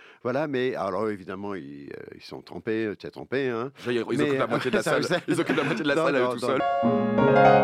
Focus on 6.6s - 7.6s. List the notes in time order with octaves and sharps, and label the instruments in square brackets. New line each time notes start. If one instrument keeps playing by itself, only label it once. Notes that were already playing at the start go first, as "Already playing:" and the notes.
Already playing: [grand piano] C#5 F5
A#2 G#3
G#3 A#4 C#5
C#3
C5 D#5
C#5 F5
D#5 F#5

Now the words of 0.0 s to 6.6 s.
Voilà, mais alors évidemment, ils, euh, ils sont trempés, tu es trempé, hein. Ils ils Mais, occupent la euh, moitié de la salle. Ils occupent la moitié de la Non, salle à non, tout non, seuls.